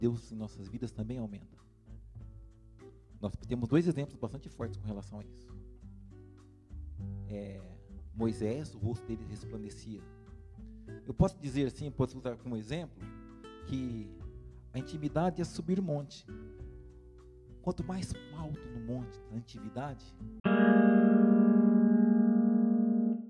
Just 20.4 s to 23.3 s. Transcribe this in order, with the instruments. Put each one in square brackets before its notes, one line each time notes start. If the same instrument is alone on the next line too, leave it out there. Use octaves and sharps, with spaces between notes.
[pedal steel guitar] G3 G#3 A#3